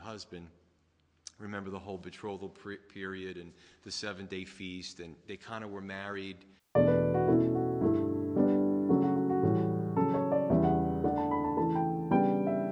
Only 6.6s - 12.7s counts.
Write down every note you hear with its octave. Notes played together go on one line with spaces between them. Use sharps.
E2 B2 A3 D4 D5
B4
F#4
B2 A3 C#4 E4
F#4
G2 D3 A3 E4
D3 G3 B3 D4
C#3 F#3 A3 C#4 F#4
F#4
F#4
F#4
A2 E3 G3
C#3 F#3 C#4 A4
C#5
D5
E2 C#3 E3 G3 B3 E5
F#5
D3 A3 D4 F#5
A5
B5
A5
C#3 E3 A3 A5
G5
C#3 G3 B3 D4 G5
E5